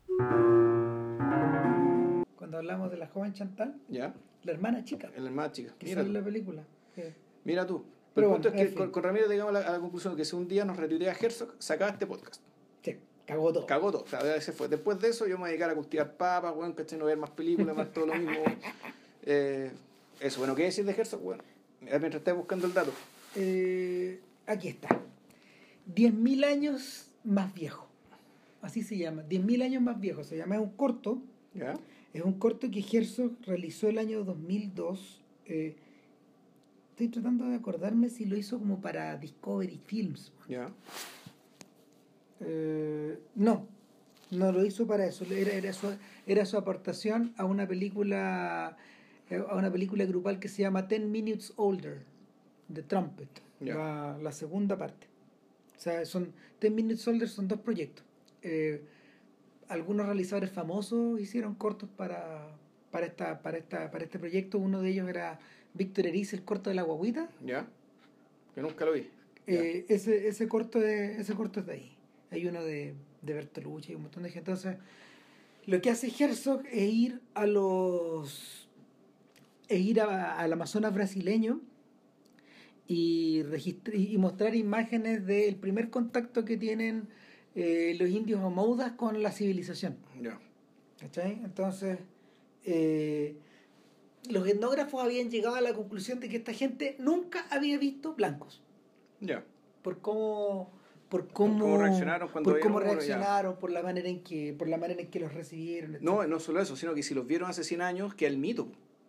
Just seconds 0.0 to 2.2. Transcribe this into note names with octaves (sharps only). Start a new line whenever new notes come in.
F#4
B2
A#2 F4
B2 C#4
C#3 D#4
D#3 C#4
C#3
F3 B3
C#4
B3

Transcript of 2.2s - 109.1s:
Cuando hablamos de la joven Chantal, ya, la hermana chica, el más chica. que Mira sale en la película. Sí. Mira tú. Pero el punto bueno, es que con, Ramiro llegamos a la, a la conclusión que si un día nos retuitea Herzog, sacaba este podcast. Sí, cagó todo. Cagó todo. O sea, ese fue. Después de eso yo me voy a dedicar a cultivar papas, weón, ¿cachai? No ver más películas, más todo lo mismo. Eh, eso, bueno, ¿qué decir de Herzog? Bueno, mientras estés buscando el dato. Eh, aquí está. 10.000 años más viejo. Así se llama. 10.000 años más viejo. Se llama, es un corto. ¿Ya? Es un corto que Herzog realizó el año 2002. Eh, estoy tratando de acordarme si lo hizo como para Discovery Films. ¿Ya? Eh, no, no lo hizo para eso. Era, era, su, era su aportación a una película eh, a una película grupal que se llama Ten Minutes Older, de Trumpet, Ya. la, la segunda parte. O sea, son Ten Minutes Older son dos proyectos. Eh, algunos realizadores famosos hicieron cortos para, para, esta, para, esta, para este proyecto. Uno de ellos era Víctor Eriz, el corto de la guaguita. ¿Ya? Que nunca lo vi. Eh, ese, ese, corto de, ese corto es de ahí. Hay uno de, de Bertolucci y un montón de gente. Entonces, lo que hace Herzog es ir a los. es ir a- al Amazonas brasileño y, y mostrar imágenes del primer contacto que tienen eh, los indios omoudas con la civilización. ¿Cachai? Entonces, eh, los etnógrafos habían llegado a la conclusión de que esta gente nunca había visto blancos Ya. por cómo por cómo, cómo reaccionaron cuando por cómo ya. reaccionaron por la manera en que por la manera en que los recibieron No, no solo eso, sino que si los vieron hace 100 años, que el mito.